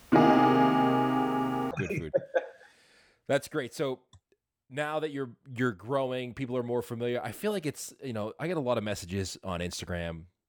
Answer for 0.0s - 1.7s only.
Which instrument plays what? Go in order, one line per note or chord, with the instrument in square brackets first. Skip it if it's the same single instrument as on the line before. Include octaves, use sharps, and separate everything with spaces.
[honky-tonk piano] C3 D#3 A#3 D#4 G#4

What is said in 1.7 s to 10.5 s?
know how to cook good food. That's great. So now that you're you're growing, people are more familiar. I feel like it's you know I get a lot of messages on Instagram